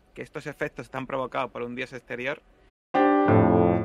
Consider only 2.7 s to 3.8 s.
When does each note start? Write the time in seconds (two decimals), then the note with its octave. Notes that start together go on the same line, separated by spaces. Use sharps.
2.94 D4 G4 C5
3.28 F2 A2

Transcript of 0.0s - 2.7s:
que estos efectos están provocados por un dios exterior,